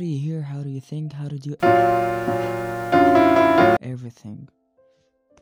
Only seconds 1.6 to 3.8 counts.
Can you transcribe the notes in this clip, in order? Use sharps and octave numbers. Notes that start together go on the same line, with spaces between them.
A#2 F#3 F4
A#2 F#3
F#2 D3 F#3 F4
E4
E4
A2 F#3 F4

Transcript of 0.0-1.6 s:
you hear? How do you think? How to do